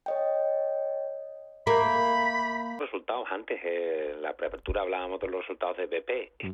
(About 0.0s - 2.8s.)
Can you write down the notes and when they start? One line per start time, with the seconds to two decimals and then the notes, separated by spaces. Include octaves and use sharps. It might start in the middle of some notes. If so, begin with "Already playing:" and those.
0.06 C#5 D#5 G5
1.67 A#3 E5 B5 G6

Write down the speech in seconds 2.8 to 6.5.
resultados antes, eh, en la preapertura hablábamos de los resultados de BP, es mm.